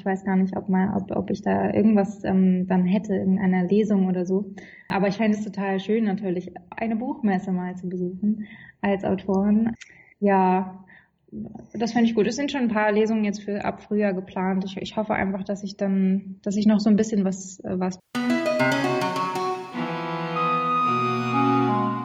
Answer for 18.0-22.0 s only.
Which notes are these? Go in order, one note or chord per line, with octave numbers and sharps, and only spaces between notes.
B3
E4
D#5
C3
C#4
F#4
F#3
F#3
F#4
E3 F3 B3
D#6
B2 A#3 F#4
C#4
G#3